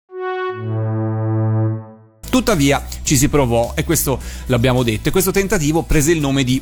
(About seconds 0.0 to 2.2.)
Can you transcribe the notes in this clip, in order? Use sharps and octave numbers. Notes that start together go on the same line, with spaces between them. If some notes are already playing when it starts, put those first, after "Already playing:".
F#4
A2